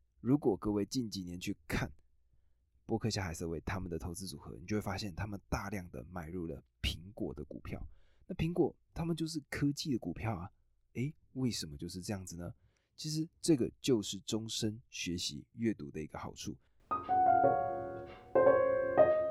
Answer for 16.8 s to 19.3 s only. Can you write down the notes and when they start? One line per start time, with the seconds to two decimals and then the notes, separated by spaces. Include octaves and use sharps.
16.91 D#6
17.09 F#5
17.26 F5
17.44 C#5
18.35 C5
18.46 C#5
18.98 D#5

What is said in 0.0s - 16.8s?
如果各位近几年去看波克夏海瑟薇他们的投资组合，你就会发现他们大量的买入了苹果的股票。那苹果他们就是科技的股票啊，诶，为什么就是这样子呢？其实这个就是终身学习阅读的一个好处。